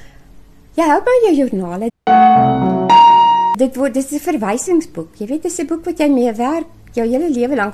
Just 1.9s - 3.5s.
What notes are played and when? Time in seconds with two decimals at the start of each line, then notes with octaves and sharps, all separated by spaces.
2.07 A3 F#5
2.35 C2
2.61 F#3
2.90 A#5